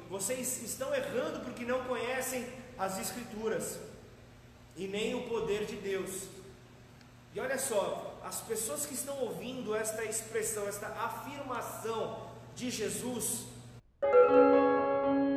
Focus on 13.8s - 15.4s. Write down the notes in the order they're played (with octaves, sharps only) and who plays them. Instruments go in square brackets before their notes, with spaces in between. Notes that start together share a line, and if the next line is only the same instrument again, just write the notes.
[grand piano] G#4 [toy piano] C#5
[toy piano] B4
[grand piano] C#4 [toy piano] A#4
[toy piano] B4
[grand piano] C#5
C#5
C#4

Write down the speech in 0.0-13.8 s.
Vocês estão errando porque não conhecem as Escrituras e nem o poder de Deus. E olha só, as pessoas que estão ouvindo esta expressão, esta afirmação de Jesus,